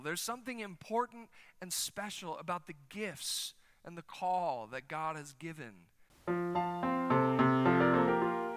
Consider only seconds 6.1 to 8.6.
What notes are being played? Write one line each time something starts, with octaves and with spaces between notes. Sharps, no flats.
F3
F3 F5 A5
C4
C3 A4 C5
C3
F3 F4 A4
A#4 D5
A#3 A4 C5
G4 A#4
F4